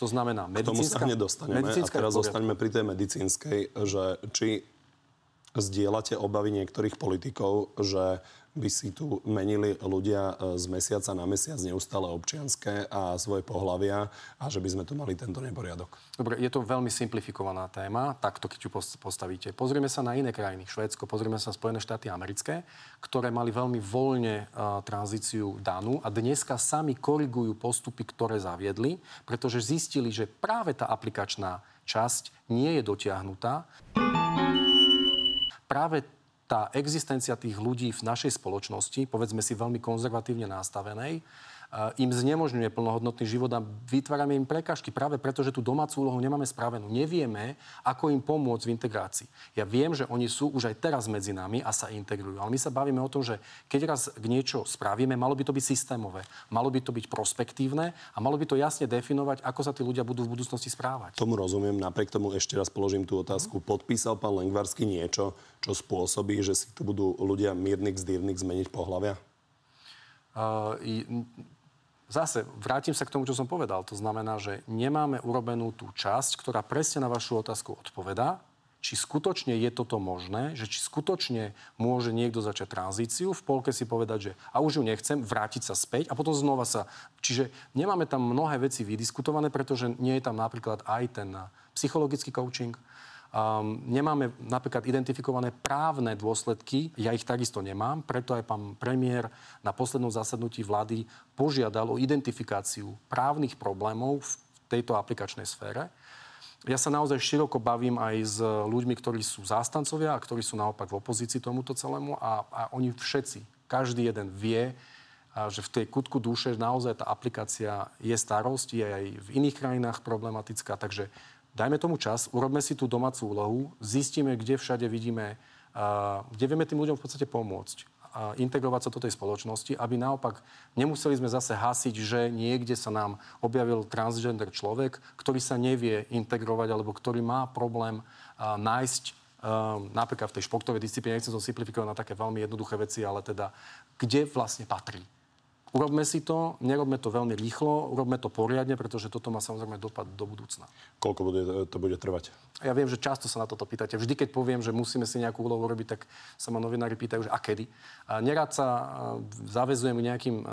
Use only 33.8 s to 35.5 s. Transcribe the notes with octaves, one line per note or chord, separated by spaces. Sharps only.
A3 B3 G#4 D6
E3 A5
C4 C#4 F#4 G#5
F#7